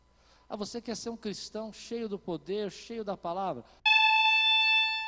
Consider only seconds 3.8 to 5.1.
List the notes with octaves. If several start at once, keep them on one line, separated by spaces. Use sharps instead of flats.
A5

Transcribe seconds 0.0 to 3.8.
Ah, você quer ser um cristão cheio do poder, cheio da palavra?